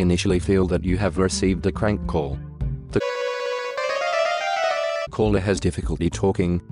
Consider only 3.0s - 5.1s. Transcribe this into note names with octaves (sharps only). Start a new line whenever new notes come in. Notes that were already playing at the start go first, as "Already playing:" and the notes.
Already playing: B4 C#5
C5 D5
C#5 D#5
D#5 F5
D5 E5
D#5 F5
F5 G5
E5 F#5
D#5
D5 E5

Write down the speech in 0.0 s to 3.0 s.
initially feel that you have received a crank call. The